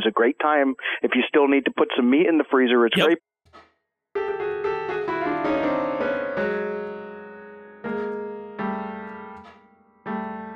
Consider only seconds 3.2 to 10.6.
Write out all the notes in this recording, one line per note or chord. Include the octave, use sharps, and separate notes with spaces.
G4 A4
G4
F#4 G#4
G4 A4
F#4 G#4
E4 F#4
F4
D4 E4
C#4 D#4
D#4
C4 D4
B3 C#4
F#3 G#3
G#3 A#3
G3 A3
G3 A3